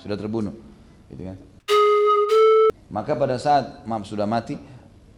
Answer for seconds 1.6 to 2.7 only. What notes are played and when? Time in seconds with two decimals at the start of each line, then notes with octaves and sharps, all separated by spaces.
1.69 G#4
2.29 A4